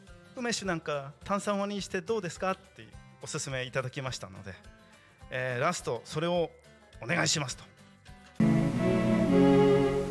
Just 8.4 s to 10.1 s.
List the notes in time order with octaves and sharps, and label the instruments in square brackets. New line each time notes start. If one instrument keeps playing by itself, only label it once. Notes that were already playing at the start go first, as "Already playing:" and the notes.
Already playing: [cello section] C#3 E3 A3
B2 F#3 A3 E4
C#3 F#3 C#4 G#4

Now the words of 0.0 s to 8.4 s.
梅酒なんか炭酸割りにしてどうですかっておすすめいただきましたので、えーラストそれをお願いしますと、